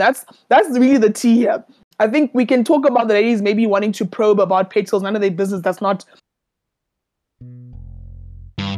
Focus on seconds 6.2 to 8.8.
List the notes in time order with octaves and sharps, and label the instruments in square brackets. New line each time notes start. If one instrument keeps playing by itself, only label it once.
[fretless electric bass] B2
F1
[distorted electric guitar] G2 [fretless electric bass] D#3